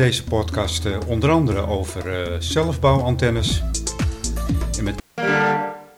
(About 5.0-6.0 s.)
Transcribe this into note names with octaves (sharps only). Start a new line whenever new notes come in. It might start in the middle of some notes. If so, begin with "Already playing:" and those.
D3 G3 A#3